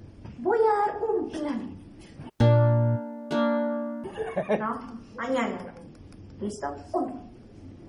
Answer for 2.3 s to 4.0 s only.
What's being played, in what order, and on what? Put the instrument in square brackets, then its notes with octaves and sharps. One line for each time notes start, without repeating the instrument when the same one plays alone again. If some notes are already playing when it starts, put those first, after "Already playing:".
[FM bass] A#2 [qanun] A#3 D4
[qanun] A#3 D4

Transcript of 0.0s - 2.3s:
voy a dar un plan,